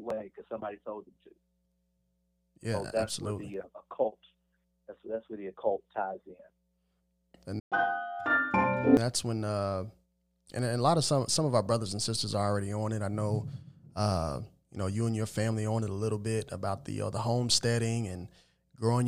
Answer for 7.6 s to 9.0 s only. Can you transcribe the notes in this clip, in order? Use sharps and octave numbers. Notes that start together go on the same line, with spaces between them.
F5 G5 D#6 F#6 G6
D6 F6 A6
B2 G3 C5 A5 C6 D7
B3 C#4 G4 A4 C5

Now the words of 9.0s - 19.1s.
that's when uh and, and a lot of some some of our brothers and sisters are already on it. I know uh you know you and your family on it a little bit about the uh, the homesteading and growing